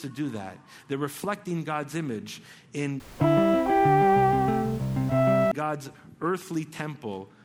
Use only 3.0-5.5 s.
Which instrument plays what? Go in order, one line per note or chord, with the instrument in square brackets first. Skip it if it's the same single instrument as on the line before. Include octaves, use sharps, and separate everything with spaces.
[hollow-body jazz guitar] D3 [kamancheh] E4
[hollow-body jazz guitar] G3
C4
[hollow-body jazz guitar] E4 [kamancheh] G4
[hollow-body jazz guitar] D3
G3
C2
C3
A3
C2
C2
C3
[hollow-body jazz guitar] C3 [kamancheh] E5
[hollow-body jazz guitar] G3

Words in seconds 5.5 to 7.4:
God's earthly temple,